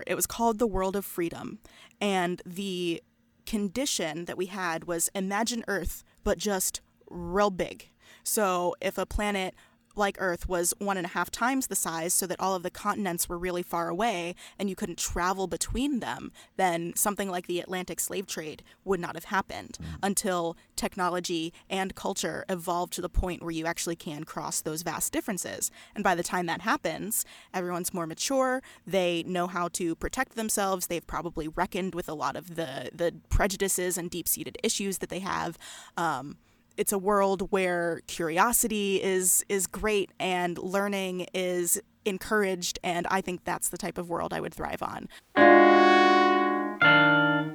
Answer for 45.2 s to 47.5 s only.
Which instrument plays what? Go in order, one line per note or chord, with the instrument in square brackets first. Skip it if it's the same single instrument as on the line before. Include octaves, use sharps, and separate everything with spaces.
[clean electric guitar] G#3 [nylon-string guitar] D4 D#4 F4 [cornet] F#4
[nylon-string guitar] D#3 [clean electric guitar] D4 F5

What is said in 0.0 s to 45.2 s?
It was called the World of Freedom, and the condition that we had was imagine Earth, but just real big. So if a planet like Earth was one and a half times the size, so that all of the continents were really far away and you couldn't travel between them, then something like the Atlantic slave trade would not have happened until technology and culture evolved to the point where you actually can cross those vast differences. And by the time that happens, everyone's more mature, they know how to protect themselves, they've probably reckoned with a lot of the, the prejudices and deep seated issues that they have. Um, it's a world where curiosity is is great and learning is encouraged and I think that's the type of world I would thrive on.